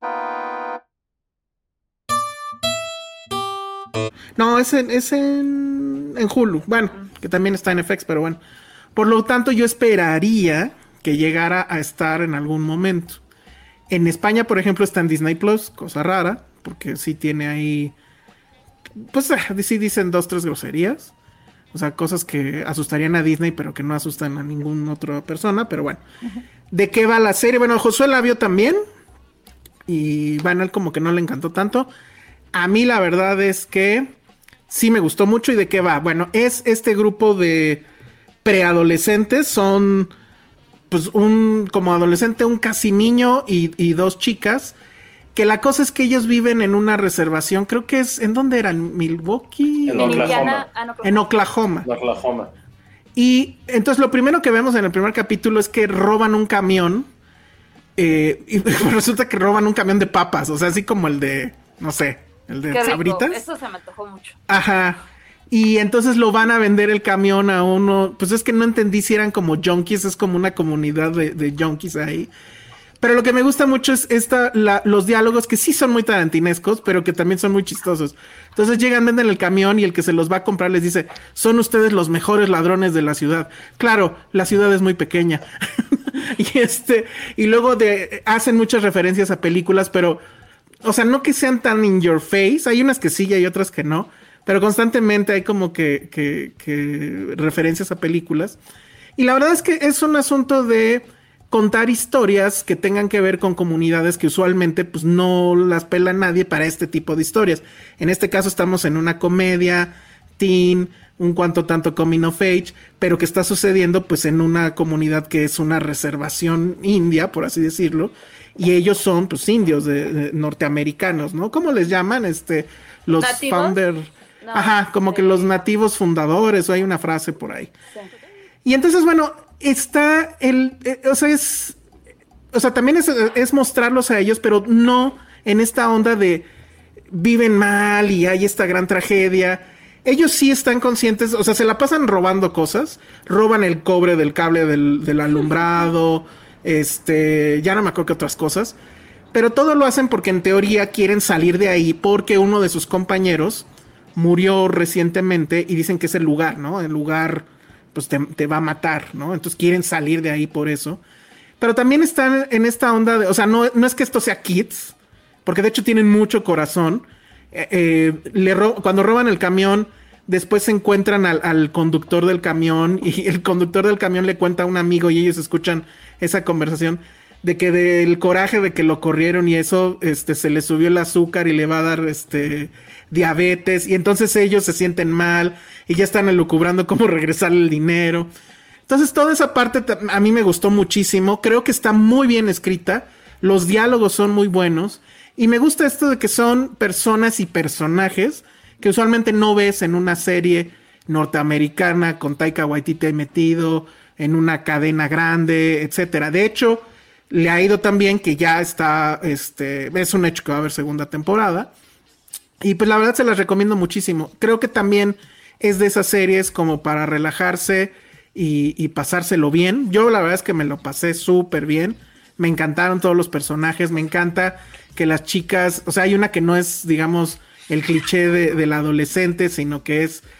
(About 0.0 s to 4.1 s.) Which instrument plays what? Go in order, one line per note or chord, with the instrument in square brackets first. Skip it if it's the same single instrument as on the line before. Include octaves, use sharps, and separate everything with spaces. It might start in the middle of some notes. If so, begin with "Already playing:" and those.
[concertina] A#3 B3 D#4 F4 B4 G5
[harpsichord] D5
E5
G4
A2